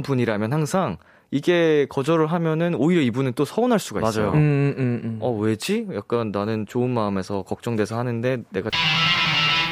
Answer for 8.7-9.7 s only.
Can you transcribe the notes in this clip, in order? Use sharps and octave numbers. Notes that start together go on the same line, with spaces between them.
E3
D#3
E3
F3
E3
D#3
D3
E3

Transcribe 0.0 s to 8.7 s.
분이라면 항상 이게 거절을 하면은 오히려 이분은 또 서운할 수가 있어요. 맞아요. 음, 음, 음. 어 왜지? 약간 나는 좋은 마음에서 걱정돼서 하는데 내가